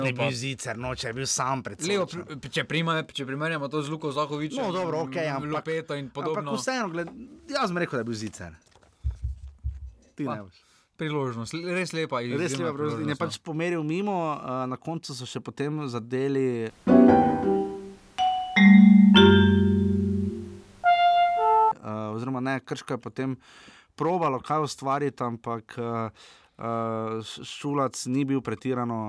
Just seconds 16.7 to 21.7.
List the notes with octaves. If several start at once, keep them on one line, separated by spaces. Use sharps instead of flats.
F#3 B3 C#4 E4 G4
D#2 B4 G5
D#4
G3
F#5
G3 A3
F#2 F4 G4
F5
A4